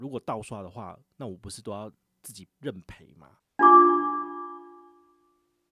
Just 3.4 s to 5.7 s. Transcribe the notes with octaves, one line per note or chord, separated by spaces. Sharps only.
D4 F4 D6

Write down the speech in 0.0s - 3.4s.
如果盗刷的话，那我不是都要自己认赔吗？